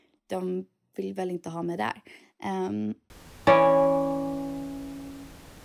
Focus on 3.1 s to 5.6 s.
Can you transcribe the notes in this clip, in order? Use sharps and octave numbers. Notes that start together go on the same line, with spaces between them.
E3 C#4 D5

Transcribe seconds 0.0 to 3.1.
de vill väl inte ha mig där. Um,